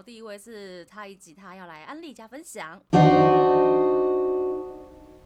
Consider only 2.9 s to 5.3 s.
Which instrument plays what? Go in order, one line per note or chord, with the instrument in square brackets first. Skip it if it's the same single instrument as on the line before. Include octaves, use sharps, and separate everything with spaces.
[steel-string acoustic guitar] D4 D#4 F#4 C5 D#5